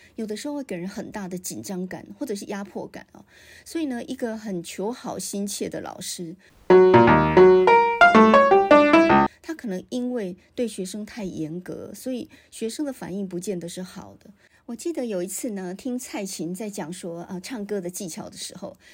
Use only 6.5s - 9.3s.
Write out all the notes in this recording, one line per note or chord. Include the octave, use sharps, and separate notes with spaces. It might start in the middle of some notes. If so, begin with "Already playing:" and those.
F#3
A#2
D#2
F#3
A#4
F5
A3
C#5
G4
D4
E4
C#2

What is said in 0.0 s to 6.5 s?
有的时候会给人很大的紧张感或者是压迫感啊。所以呢，一个很求好心切的老师，